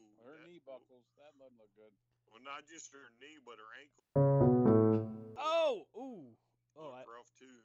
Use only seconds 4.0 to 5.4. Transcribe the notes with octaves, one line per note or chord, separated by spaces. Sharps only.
C#3 C#4
B2 B3
A2 A3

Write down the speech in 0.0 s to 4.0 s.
Her that- knee buckles. That doesn't look good. Well, not just her knee, but her ankle.